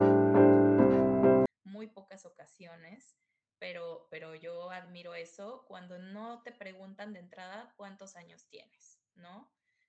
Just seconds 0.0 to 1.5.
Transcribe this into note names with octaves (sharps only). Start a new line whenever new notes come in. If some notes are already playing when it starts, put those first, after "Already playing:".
Already playing: A2 G3 D4 G4 C5
A2 G3 D4 G4 C5
C2 C3 G3 E4 C5
C3 G3 E4 C5